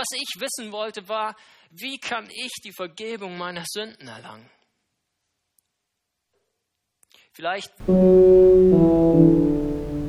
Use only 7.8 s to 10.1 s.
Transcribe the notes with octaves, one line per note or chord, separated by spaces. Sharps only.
F#3
E3
D3